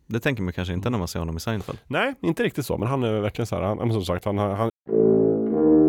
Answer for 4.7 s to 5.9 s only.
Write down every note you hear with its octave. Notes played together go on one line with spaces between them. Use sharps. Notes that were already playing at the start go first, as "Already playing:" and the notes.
A1
D#2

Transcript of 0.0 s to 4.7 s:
Det tänker man kanske inte när man ser honom i Seinfeld. Nej, inte riktigt så, men han är verkligen så här, han, som sagt, han, han,